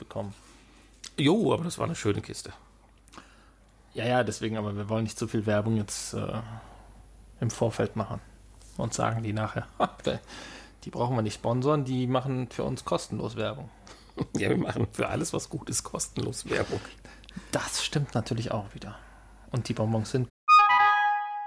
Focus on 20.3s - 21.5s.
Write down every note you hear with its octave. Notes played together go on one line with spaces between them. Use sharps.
D#6
G#5
B5
G#5